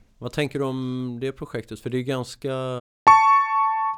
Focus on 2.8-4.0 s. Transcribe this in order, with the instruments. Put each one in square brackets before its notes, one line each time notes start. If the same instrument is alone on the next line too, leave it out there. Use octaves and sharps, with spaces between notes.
[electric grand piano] A5 C#6